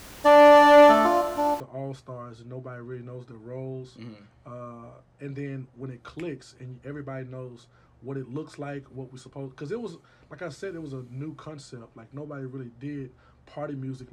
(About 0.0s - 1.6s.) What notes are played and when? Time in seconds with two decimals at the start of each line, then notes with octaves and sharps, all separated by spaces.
0.25 D4 D5
0.89 A3 A4
1.04 F4
1.37 D4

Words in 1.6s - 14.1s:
of all stars and nobody really knows their roles. Mhm. Uh, and then when it clicks and everybody knows what it looks like, what we supposed, because it was, like I said, it was a new concept. Like nobody really did party music